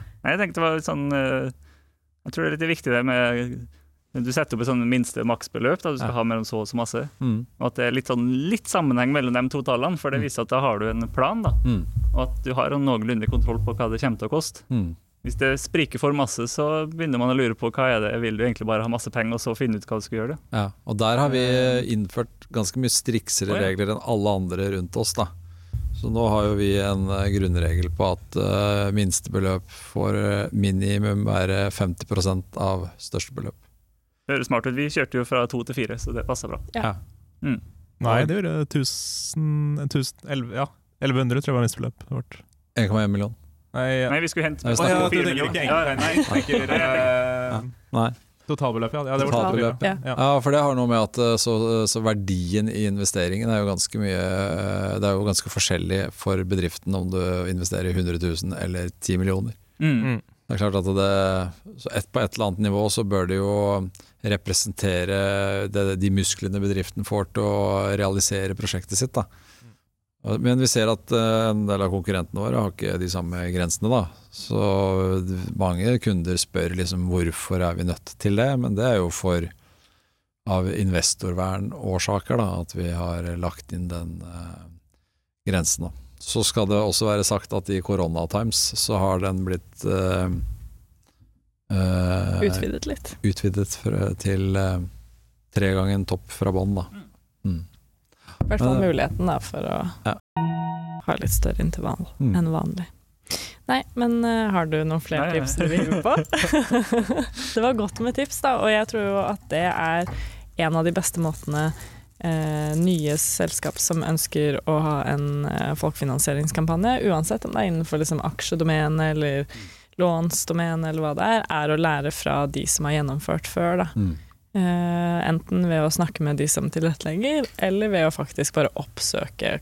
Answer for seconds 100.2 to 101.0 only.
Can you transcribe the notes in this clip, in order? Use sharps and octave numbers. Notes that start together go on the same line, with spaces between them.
E3 F#5 A#5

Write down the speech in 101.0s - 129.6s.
ha litt større intervall Mm. enn vanlig. Nei, men uh, har du noen flere Nei, tips du vil gi på? det var godt med tips, da, og jeg tror jo at det er en av de beste måtene nye selskap som ønsker å ha en eh, folkefinansieringskampanje, uansett om det er innenfor liksom, aksjedomene eller lånsdomene eller hva det er, er å lære fra de som har gjennomført før. da. Mm. Eh, enten ved å snakke med de som tilrettelegger, eller ved å faktisk bare oppsøke